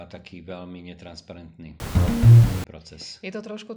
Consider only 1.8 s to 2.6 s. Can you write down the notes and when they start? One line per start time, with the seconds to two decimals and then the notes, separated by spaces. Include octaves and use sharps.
1.95 F2
2.08 A#3
2.23 A#2
2.43 F#2